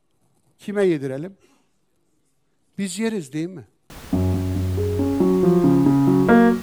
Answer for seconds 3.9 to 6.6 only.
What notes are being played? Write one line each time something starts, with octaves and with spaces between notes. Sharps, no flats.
F#2
F#2
F#2
G#4
C#4
F#3
F3
C#3
C#3
F#3
A#3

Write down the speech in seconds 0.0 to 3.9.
Kime yedirelim? Biz yeriz değil mi?